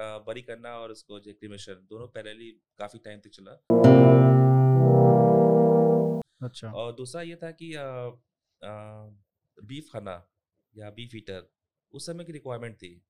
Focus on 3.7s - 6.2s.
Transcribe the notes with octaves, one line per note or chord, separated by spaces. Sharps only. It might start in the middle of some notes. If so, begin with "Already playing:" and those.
Already playing: A#2 F3 A#3 E4
C3
E3 G3 A#3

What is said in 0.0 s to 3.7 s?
बरी करना और उसको जो क्रिमेशन दोनों पैरेलली काफ़ी टाइम तक चला।